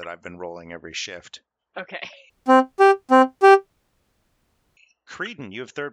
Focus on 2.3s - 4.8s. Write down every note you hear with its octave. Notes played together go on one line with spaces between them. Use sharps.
C4
G4
C4
G4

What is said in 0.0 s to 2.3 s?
that I've been rolling every shift. Okay.